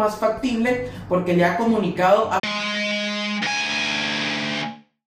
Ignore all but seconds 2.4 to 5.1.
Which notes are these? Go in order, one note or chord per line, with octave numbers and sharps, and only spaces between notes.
G#3
D2 G#5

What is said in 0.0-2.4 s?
más factible porque le ha comunicado a